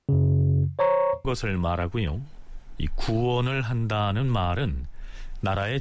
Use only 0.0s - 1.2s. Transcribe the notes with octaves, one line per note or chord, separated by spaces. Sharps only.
F#2 C#3
C5 C#5 A#5 C#6